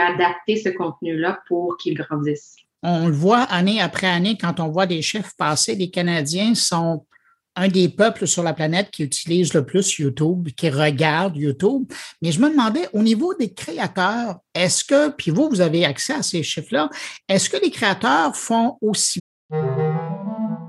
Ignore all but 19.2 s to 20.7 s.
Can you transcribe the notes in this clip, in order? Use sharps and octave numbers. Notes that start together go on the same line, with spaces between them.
D#3
C3
D#3
E3
G3
A3
A3
E3